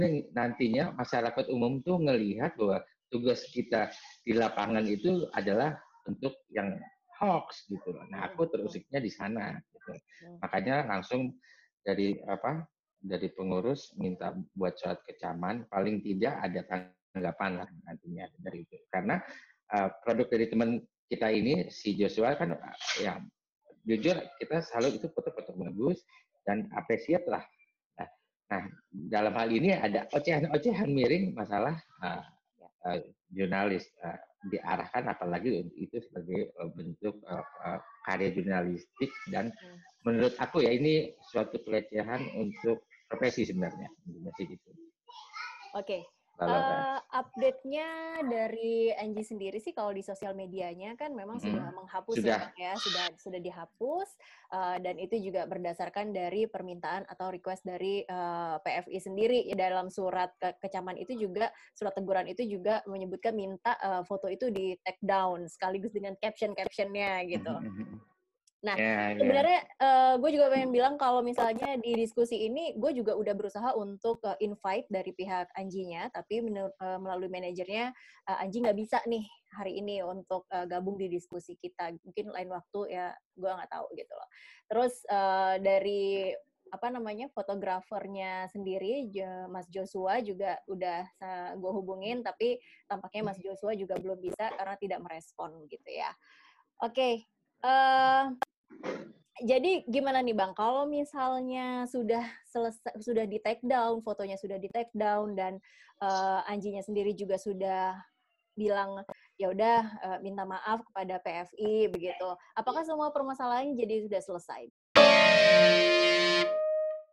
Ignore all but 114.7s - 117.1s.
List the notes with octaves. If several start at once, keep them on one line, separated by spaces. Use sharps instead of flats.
A3 C#4 F4 D5 D#5 A5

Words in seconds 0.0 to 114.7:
nih nantinya masyarakat umum tuh ngelihat bahwa tugas kita di lapangan itu adalah untuk yang hoax gitu. Nah, aku terusiknya di sana gitu. Makanya langsung dari apa? Dari pengurus minta buat surat kecaman paling tidak ada anggapan lah nantinya dari itu. Karena uh, produk dari teman kita ini si Joshua kan ya jujur kita selalu itu foto-foto bagus dan apresiat lah. Nah, nah, dalam hal ini ada ocehan-ocehan miring masalah uh, uh, jurnalis uh, diarahkan apalagi itu sebagai uh, bentuk uh, uh, karya jurnalistik dan hmm. menurut aku ya ini suatu pelecehan untuk profesi sebenarnya masih gitu. Oke, Uh, update-nya dari Angie sendiri sih kalau di sosial medianya kan memang hmm. sudah menghapus sudah. ya, ya sudah sudah dihapus uh, dan itu juga berdasarkan dari permintaan atau request dari uh, eh, PFI sendiri dalam surat ke kecaman itu juga surat teguran itu juga menyebutkan minta uh, foto itu di take down sekaligus dengan caption-captionnya gitu. Hmm. Hmm, hmm. Nah, yeah, yeah. sebenarnya uh, gue juga pengen bilang kalau misalnya di diskusi ini, gue juga udah berusaha untuk uh, invite dari pihak Anjinya, tapi menur, uh, melalui manajernya uh, Anji nggak bisa nih hari ini untuk uh, gabung di diskusi kita. Mungkin lain waktu ya, gue nggak tahu gitu loh. Terus uh, dari apa namanya fotografernya sendiri Mas Joshua juga udah gue hubungin tapi tampaknya Mas Joshua juga belum bisa karena tidak merespon gitu ya. Oke, okay. uh, jadi gimana nih bang? Kalau misalnya sudah selesai, sudah di take down, fotonya sudah di take down dan uh, Anjinya sendiri juga sudah bilang ya udah uh, minta maaf kepada PFI begitu. Apakah semua permasalahan jadi sudah selesai